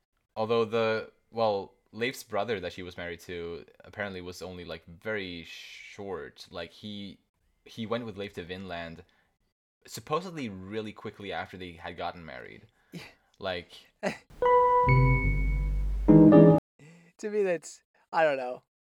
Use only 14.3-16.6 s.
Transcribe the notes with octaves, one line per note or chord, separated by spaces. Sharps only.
B4 B5
G1 C3 C#7
G1
D#3 E3 G#3 D4 D#4
E3 G#3 C#4 E4 G#4 D5